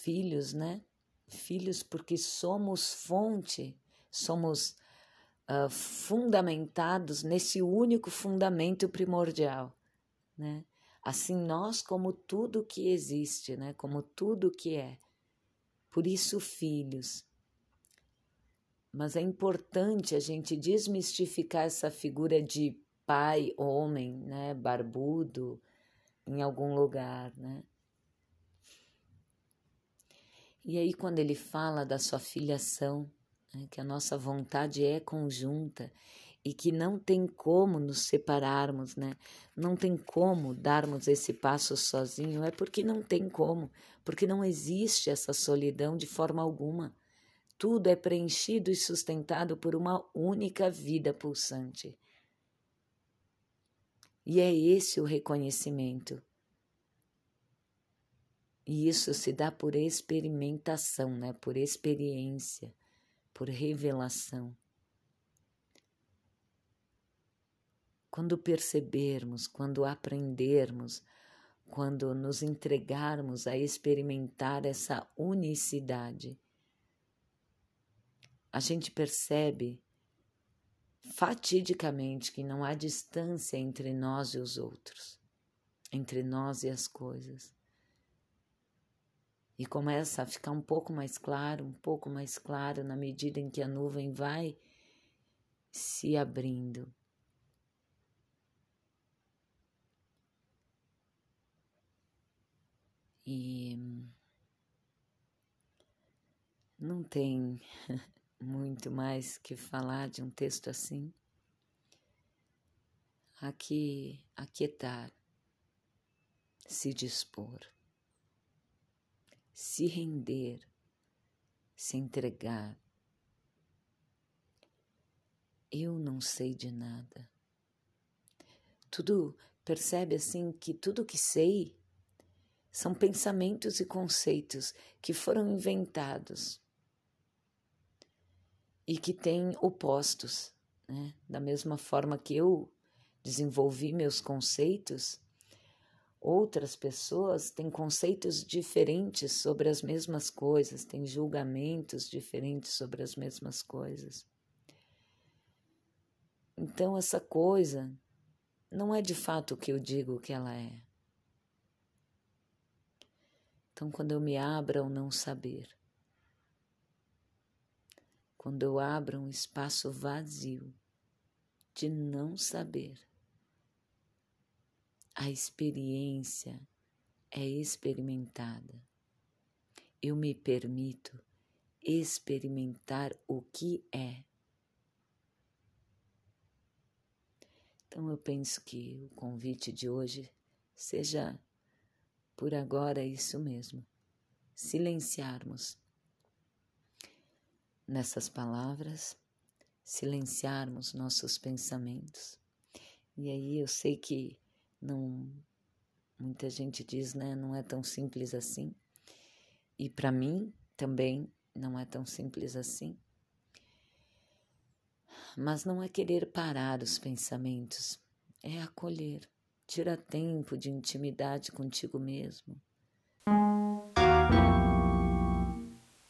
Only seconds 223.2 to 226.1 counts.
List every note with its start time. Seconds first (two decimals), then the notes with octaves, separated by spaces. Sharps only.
223.27 G#3
223.96 D#2 F#4 F5 A#5 D6 G#6
224.28 B1 F2 A#3 E4 G4 C#6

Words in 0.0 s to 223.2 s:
filhos, né? Filhos porque somos fonte, somos uh, fundamentados nesse único fundamento primordial, né? Assim nós como tudo que existe, né? Como tudo que é. Por isso filhos. Mas é importante a gente desmistificar essa figura de pai, homem, né, barbudo, em algum lugar, né? E aí, quando ele fala da sua filiação, né, que a nossa vontade é conjunta, e que não tem como nos separarmos, né? Não tem como darmos esse passo sozinho, é porque não tem como, porque não existe essa solidão de forma alguma. Tudo é preenchido e sustentado por uma única vida pulsante. E é esse o reconhecimento. E isso se dá por experimentação, né? por experiência, por revelação. Quando percebermos, quando aprendermos, quando nos entregarmos a experimentar essa unicidade, a gente percebe fatidicamente que não há distância entre nós e os outros, entre nós e as coisas. E começa a ficar um pouco mais claro, um pouco mais claro na medida em que a nuvem vai se abrindo. E não tem muito mais que falar de um texto assim. Aqui, aquietar, se dispor, se render, se entregar. Eu não sei de nada. Tudo, percebe assim que tudo que sei são pensamentos e conceitos que foram inventados e que têm opostos. Né? Da mesma forma que eu desenvolvi meus conceitos, outras pessoas têm conceitos diferentes sobre as mesmas coisas, têm julgamentos diferentes sobre as mesmas coisas. Então, essa coisa não é de fato o que eu digo que ela é. Então, quando eu me abro ao não saber, quando eu abro um espaço vazio de não saber, a experiência é experimentada. Eu me permito experimentar o que é. Então eu penso que o convite de hoje seja por agora isso mesmo. Silenciarmos nessas palavras, silenciarmos nossos pensamentos. E aí eu sei que não muita gente diz, né, não é tão simples assim. E para mim também não é tão simples assim. Mas não é querer parar os pensamentos, é acolher. Tira tempo de intimidade contigo mesmo.